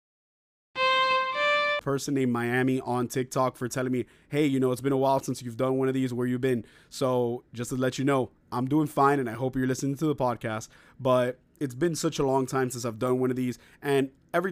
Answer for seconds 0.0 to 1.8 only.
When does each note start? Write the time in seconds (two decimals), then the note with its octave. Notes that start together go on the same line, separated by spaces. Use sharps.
0.77 C5
1.34 D5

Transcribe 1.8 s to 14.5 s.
person named Miami on TikTok for telling me, hey, you know, it's been a while since you've done one of these. Where you been? So just to let you know, I'm doing fine, and I hope you're listening to the podcast. But it's been such a long time since I've done one of these, and every